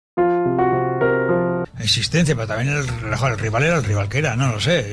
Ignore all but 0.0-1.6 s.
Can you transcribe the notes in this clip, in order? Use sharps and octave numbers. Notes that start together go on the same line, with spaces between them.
F3 F4
C3
F#4
C3
C3 A#4
F3